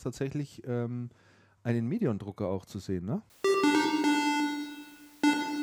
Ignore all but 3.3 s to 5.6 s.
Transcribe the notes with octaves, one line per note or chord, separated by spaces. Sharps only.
G4
D4
D#4
D4
D4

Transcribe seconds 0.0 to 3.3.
tatsächlich ähm, einen Medion-Drucker auch zu sehen, ne?